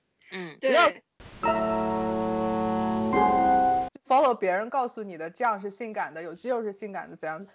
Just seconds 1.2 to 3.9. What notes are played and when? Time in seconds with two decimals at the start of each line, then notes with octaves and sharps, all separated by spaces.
1.43 A2 F#3 E5 A#5 E6
3.13 C2 C4 G#4 F#5 C6